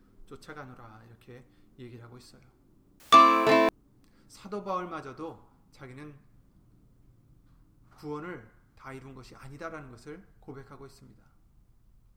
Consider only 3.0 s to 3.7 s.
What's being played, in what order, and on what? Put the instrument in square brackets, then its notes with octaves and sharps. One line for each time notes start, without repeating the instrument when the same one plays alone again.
[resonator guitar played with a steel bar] A3 C4 E4 [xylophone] D6
[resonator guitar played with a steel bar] A3 C4 E4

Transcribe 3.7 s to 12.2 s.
사도 바울마저도 자기는 구원을 다 이룬 것이 아니다라는 것을 고백하고 있습니다.